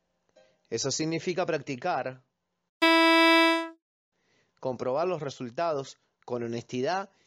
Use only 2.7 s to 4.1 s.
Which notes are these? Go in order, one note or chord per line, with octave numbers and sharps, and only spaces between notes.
E4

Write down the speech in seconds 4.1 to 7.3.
comprobar los resultados con honestidad